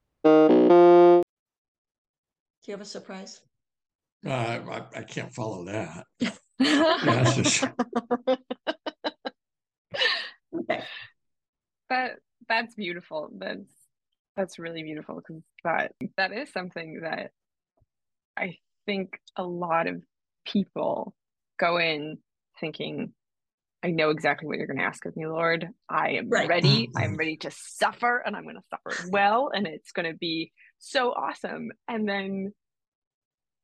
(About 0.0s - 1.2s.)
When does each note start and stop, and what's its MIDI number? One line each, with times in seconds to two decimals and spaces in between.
0.25 0.48 51
0.49 0.65 35
0.70 1.19 53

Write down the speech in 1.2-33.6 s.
Do you have a surprise? Uh, I, I can't follow that. yeah, just... okay. That that's beautiful. That's that's really beautiful because that that is something that I think a lot of people go in thinking I know exactly what you're going to ask of me, Lord. I am right. ready. Mm-hmm. I'm ready to suffer and I'm going to suffer well. And it's going to be so awesome. And then